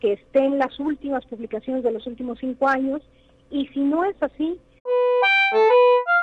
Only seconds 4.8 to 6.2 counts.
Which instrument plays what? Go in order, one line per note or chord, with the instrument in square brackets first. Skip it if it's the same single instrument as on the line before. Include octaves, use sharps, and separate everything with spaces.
[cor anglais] B4
G5
A4
B4
F5